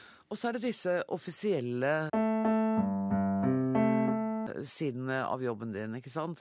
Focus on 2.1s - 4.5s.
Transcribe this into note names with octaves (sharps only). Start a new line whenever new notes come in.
A3
A3
G2
G2
C3
A3
A3